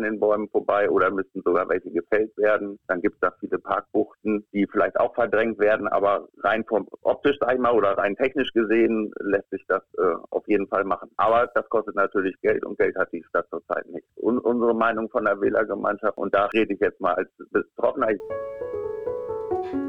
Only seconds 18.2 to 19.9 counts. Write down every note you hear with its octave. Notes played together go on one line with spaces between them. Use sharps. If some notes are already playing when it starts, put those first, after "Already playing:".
Already playing: A4
C#5
B4
G#4
A4
B4
A4
F#4
C#4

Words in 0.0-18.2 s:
den Bäumen vorbei oder müssten sogar welche gefällt werden. Dann gibt es da viele Parkbuchten, die vielleicht auch verdrängt werden, aber rein vom optisch, sag ich mal, oder rein technisch gesehen lässt sich das äh, auf jeden Fall machen. Aber das kostet natürlich Geld und Geld hat die Stadt zurzeit nicht. Und unsere Meinung von der Wählergemeinschaft, und da rede ich jetzt mal als Betroffener, ich